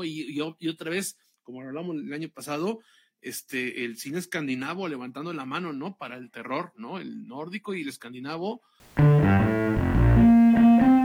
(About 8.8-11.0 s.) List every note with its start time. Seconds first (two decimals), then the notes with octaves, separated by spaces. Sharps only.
8.99 D3
9.23 G2
9.40 A2
9.76 F1
9.95 A#1
10.16 A#3
10.57 A#3
10.81 C4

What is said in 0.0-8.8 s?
Y, y, y otra vez, como hablamos el año pasado, este, el cine escandinavo levantando la mano, ¿no? Para el terror, ¿no? El nórdico y el escandinavo